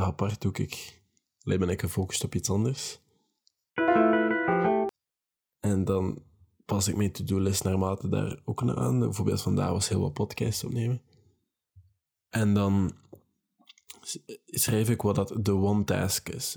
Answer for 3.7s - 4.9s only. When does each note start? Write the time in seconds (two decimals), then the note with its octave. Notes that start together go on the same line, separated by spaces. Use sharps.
3.78 E4 B4
3.88 F4
3.96 A3 E4
4.13 B4
4.31 B4
4.48 F3 G4
4.64 A3 G4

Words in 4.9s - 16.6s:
En dan pas ik mijn to-do-list naarmate daar ook naar aan. Bijvoorbeeld vandaag was heel wat podcasts opnemen. En dan schrijf ik wat dat de one task is.